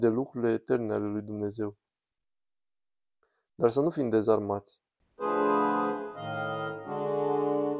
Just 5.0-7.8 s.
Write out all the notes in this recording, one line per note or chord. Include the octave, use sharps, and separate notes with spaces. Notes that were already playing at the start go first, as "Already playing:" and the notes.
D3 F3 A3 G#4 B4 C5
A2 D#3 D#5 F5
D3 G#3 D4 F#4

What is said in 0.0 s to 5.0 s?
de lucrurile eterne ale lui Dumnezeu. Dar să nu fim dezarmați.